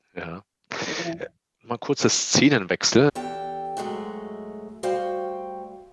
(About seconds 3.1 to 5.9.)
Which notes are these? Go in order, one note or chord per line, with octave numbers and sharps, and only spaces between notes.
E2 G4 A4 G5
G#2 F#3 G#3 A3
G3 A3 F#4 C5 F5 G5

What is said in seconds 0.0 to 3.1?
Ja. Mal kurzes Szenenwechsel.